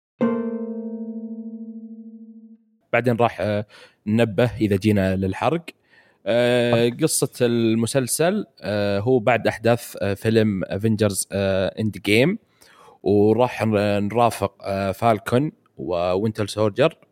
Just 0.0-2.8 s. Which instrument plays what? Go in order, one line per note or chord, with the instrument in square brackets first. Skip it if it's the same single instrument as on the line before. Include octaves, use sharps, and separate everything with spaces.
[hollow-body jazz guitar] A3 A#3 C5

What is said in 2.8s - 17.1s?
بعدين راح آه ننبه إذا جينا للحرق. آه قصة المسلسل آه هو بعد أحداث آه فيلم Avengers Endgame وراح نرافق آه Falcon و Winter Soldier